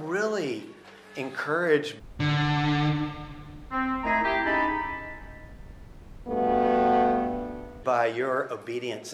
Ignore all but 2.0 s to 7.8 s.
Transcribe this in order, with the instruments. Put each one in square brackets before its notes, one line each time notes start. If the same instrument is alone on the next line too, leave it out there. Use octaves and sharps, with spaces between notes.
[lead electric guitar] D3
[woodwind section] C4
D#3 A3 E4 G#4 A#5
E4 G4
G#3 C#4 D#4 A4 B5
[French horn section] G2 A3 B3 F#4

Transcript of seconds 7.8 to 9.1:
by your obedience